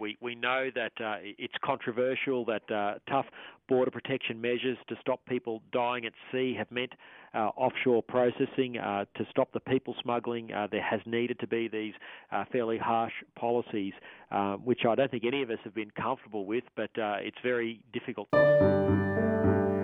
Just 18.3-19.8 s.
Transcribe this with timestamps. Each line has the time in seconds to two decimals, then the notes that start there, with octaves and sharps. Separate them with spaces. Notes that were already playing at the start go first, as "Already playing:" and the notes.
18.33 D3 D5
18.60 G2
18.88 G2
19.17 A3
19.44 G2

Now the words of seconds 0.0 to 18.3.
We we know that uh, it's controversial that uh, tough border protection measures to stop people dying at sea have meant uh, offshore processing uh, to stop the people smuggling. There has needed to be these fairly harsh policies, which I don't think any of us have been comfortable with, but it's very difficult